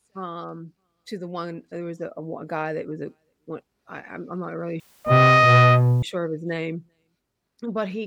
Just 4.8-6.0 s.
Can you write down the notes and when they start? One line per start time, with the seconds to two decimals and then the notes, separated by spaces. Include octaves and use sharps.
5.07 C3 D#5
5.45 B2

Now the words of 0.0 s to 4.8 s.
um to the one there was a, a guy that was a I, I'm, not really